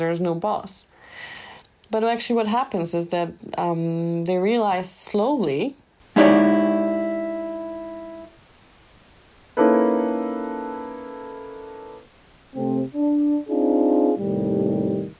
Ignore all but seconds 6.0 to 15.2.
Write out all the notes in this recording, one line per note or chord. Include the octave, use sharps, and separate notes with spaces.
G#3 D#4 E4 G4 C#5 D5
A#3 C#4 D#4 E4 A4 B4
C3 A3 C4
D4
C4 D4 D#4 F4 G#4
D#2 A2 C3 D#3 G3